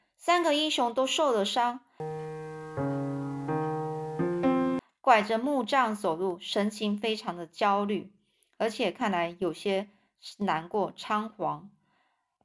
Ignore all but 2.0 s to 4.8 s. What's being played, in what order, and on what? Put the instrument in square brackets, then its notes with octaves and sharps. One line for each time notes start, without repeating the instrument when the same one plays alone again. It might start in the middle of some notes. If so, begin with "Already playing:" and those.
Already playing: [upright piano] D#3
C#3
D#3
F3
C4